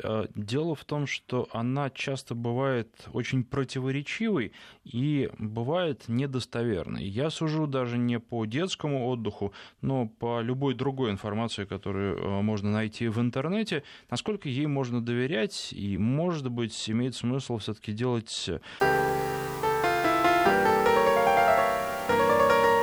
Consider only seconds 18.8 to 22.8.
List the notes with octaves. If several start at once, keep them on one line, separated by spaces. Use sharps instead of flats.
C#2 C#3 E3 A3 G4
A4
F4
E4
F4
G2 E3 G3 A#3 G4
A4
A#4
C#5
C#5
F5
G5
F5
E5
C#5
G2 E3 A#3 A#4
C#5
D5
C#5
A#4
A#4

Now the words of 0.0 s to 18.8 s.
Э, дело в том, что она часто бывает очень противоречивой и бывает недостоверной. Я сужу даже не по детскому отдыху, но по любой другой информации, которую э, можно найти в интернете, насколько ей можно доверять, и, может быть, имеет смысл все-таки делать